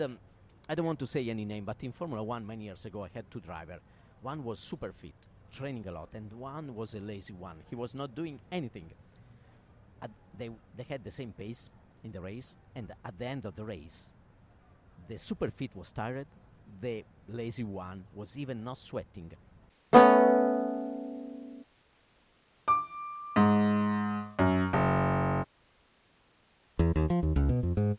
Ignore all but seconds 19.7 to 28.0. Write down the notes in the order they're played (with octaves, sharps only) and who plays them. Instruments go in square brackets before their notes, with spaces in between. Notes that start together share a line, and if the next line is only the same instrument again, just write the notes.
[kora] A3 B3 C#4 C#5
[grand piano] D6
G#2
F#2
F#1
[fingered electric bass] E2
D#2
F3
D#2
C#2
B2
F2
G#2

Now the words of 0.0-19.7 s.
Um, I don't want to say any name, but in Formula One many years ago, I had two drivers. One was super fit, training a lot, and one was a lazy one. He was not doing anything. They they had the same pace in the race, and at the end of the race, the super fit was tired, the lazy one was even not sweating.